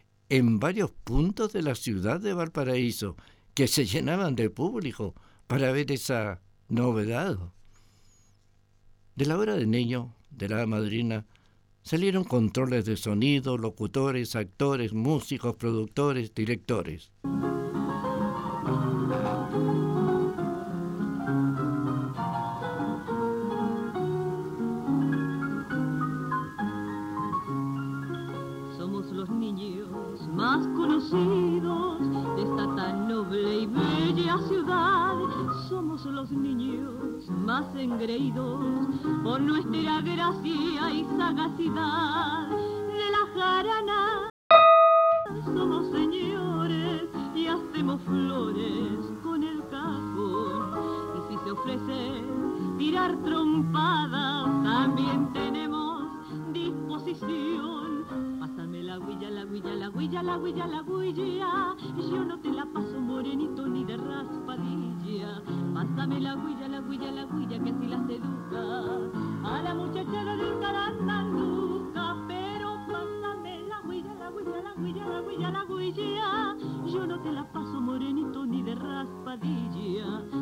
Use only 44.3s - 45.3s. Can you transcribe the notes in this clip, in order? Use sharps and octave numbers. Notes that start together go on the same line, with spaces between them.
E5 D#6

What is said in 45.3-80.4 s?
somos señores y hacemos flores con el cajón. Y si se ofrece tirar trompadas, también tenemos disposición. Pásame la huilla, la huilla, la huilla, la huilla, la huilla. Yo no te la paso morenito ni de raspadilla. Pásame la huilla, la huilla, la Yo no te la paso morenito ni de raspadilla.